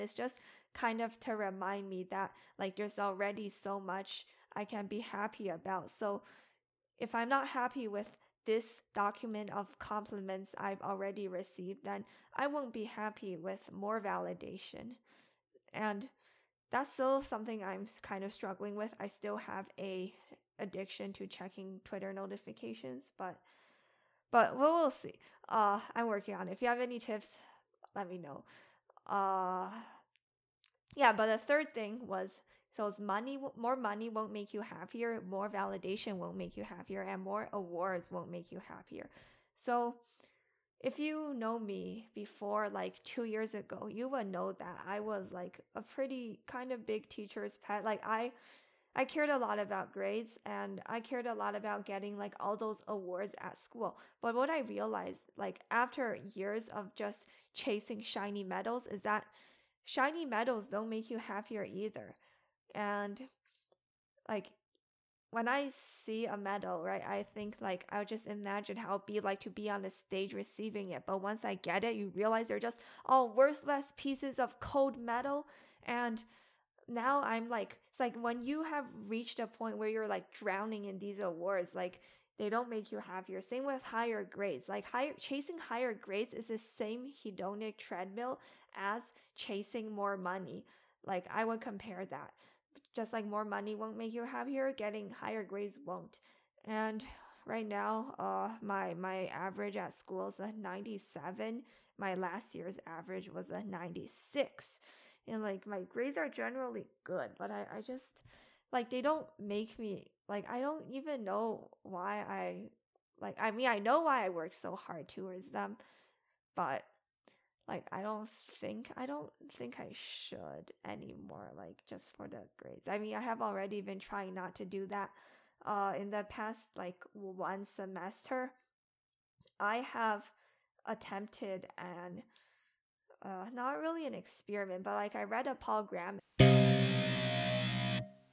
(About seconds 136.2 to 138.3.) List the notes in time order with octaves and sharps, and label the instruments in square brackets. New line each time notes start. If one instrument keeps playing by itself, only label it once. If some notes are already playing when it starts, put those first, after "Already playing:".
[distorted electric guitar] B1 [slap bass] C3 [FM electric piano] G3 D#5 F5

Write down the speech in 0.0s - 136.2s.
it's just kind of to remind me that like there's already so much I can be happy about. So if I'm not happy with this document of compliments I've already received then I won't be happy with more validation. And that's still something I'm kind of struggling with. I still have a addiction to checking Twitter notifications, but but we'll, we'll see. Uh, I'm working on it. If you have any tips, let me know. Uh, yeah, but the third thing was so it's money. More money won't make you happier. More validation won't make you happier, and more awards won't make you happier. So if you know me before like two years ago, you would know that I was like a pretty kind of big teacher's pet. Like I I cared a lot about grades and I cared a lot about getting like all those awards at school. But what I realized, like after years of just chasing shiny medals, is that shiny medals don't make you happier either. And like when I see a medal, right, I think like I'll just imagine how it'd be like to be on the stage receiving it. But once I get it, you realize they're just all worthless pieces of cold metal. And now I'm like, it's like when you have reached a point where you're like drowning in these awards, like they don't make you happier. Same with higher grades. Like higher chasing higher grades is the same hedonic treadmill as chasing more money. Like I would compare that just like more money won't make you happier, getting higher grades won't. And right now, uh, my my average at school is a 97. My last year's average was a 96. And like my grades are generally good, but I, I just like they don't make me like I don't even know why I like I mean I know why I work so hard towards them, but like I don't think I don't think I should anymore like just for the grades. I mean, I have already been trying not to do that uh in the past like one semester. I have attempted an uh, not really an experiment, but like I read a Paul Graham